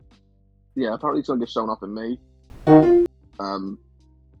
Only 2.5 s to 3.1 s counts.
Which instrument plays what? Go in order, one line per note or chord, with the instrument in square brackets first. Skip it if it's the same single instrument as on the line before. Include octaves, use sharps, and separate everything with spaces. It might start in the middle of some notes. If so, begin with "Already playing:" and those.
[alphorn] D#3 [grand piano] F#4
[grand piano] F4